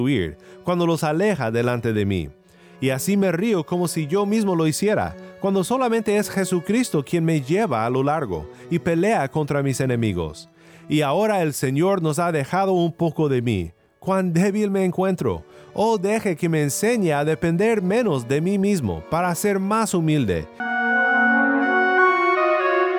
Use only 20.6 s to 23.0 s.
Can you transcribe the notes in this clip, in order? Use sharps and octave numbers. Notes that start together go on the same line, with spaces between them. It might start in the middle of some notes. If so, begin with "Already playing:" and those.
Already playing: A#3 F#5
C4
C#4
F#4 F#5
F4 C#6
F#4 D#5
C#5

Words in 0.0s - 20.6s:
huir, cuando los aleja delante de mí y así me río como si yo mismo lo hiciera, cuando solamente es Jesucristo quien me lleva a lo largo y pelea contra mis enemigos. Y ahora el Señor nos ha dejado un poco de mí. Cuán débil me encuentro. Oh, deje que me enseñe a depender menos de mí mismo para ser más humilde